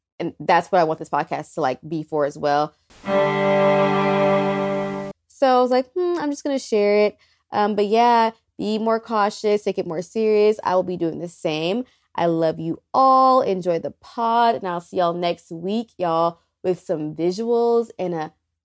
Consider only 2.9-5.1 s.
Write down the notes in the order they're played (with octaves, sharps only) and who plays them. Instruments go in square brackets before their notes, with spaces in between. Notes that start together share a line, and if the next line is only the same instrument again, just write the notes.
[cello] D3 G3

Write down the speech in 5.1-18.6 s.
So I was like, hmm, I'm just gonna share it. Um, but yeah, be more cautious, take it more serious. I will be doing the same. I love you all. Enjoy the pod, and I'll see y'all next week, y'all with some visuals and a